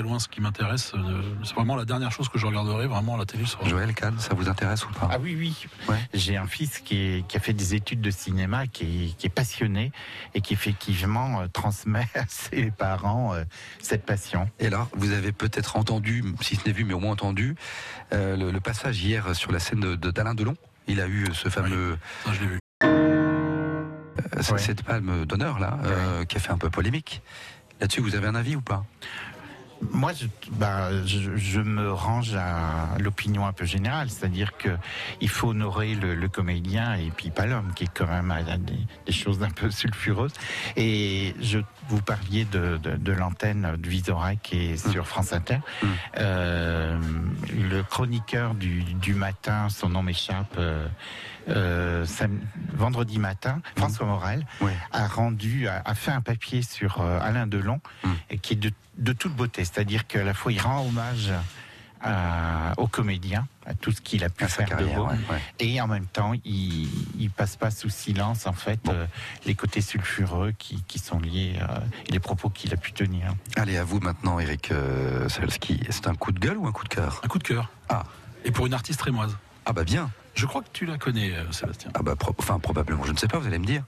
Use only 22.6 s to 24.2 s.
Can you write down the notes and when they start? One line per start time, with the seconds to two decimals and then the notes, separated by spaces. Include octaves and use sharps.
22.81 F#1 D#3 D#4 A6